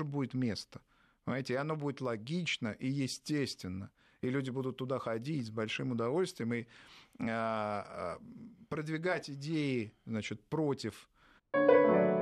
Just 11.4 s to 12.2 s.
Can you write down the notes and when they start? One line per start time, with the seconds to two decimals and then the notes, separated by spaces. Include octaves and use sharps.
11.54 D3 C#5
11.68 B4
11.74 C#5
11.84 F#3 A3
11.94 D5